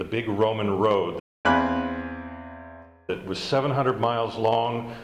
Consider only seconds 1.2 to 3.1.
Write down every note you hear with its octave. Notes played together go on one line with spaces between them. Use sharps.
E2 C4 F5 G#5 B5 F#6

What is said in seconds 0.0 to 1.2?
big Roman road